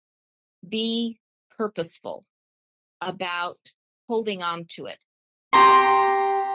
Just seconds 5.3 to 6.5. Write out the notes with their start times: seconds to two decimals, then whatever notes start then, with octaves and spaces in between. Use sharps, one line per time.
5.53 G4 A#5 C6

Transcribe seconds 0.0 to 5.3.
be purposeful about holding on to it